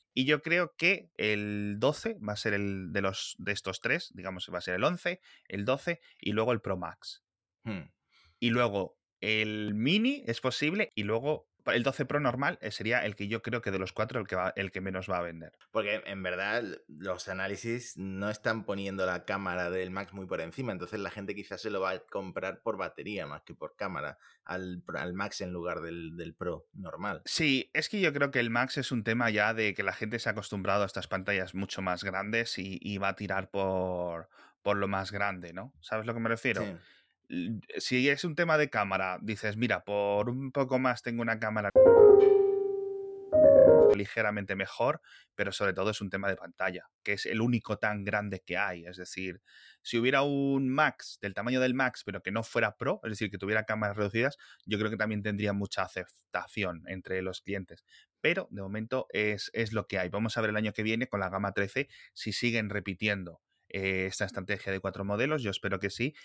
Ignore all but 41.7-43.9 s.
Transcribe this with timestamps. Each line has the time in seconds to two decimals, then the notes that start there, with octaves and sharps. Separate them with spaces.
41.76 C5
41.86 A#4
41.97 G#4
42.09 G4
43.32 D#5
43.44 C#5
43.56 C5
43.67 A#4
43.78 G#4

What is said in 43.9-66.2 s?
ligeramente mejor, pero sobre todo es un tema de pantalla, que es el único tan grande que hay. Es decir, si hubiera un Max del tamaño del Max, pero que no fuera Pro, es decir, que tuviera cámaras reducidas, yo creo que también tendría mucha aceptación entre los clientes. Pero de momento es, es lo que hay. Vamos a ver el año que viene con la gama 13 si siguen repitiendo eh, esta estrategia de cuatro modelos. Yo espero que sí.